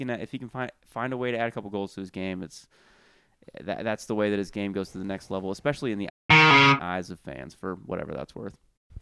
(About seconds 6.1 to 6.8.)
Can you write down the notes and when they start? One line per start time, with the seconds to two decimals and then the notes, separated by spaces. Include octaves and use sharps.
6.30 D#3
6.50 C#3